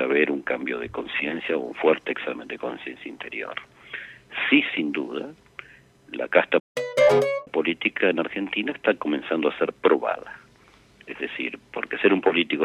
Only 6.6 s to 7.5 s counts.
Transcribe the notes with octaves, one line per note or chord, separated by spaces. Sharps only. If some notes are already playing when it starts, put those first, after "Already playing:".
B4
C5 D5
C#3 F3 B3
C#5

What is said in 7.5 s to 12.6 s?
política en Argentina está comenzando a ser probada. Es decir, porque ser un político